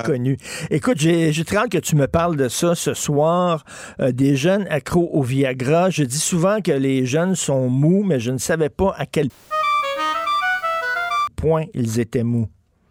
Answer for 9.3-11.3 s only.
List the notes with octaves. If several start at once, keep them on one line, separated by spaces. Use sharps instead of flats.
D#5
D6
C#5
D#4
E5
D6
F#5
E5
B4
F5
D6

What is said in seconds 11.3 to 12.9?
point ils étaient mous.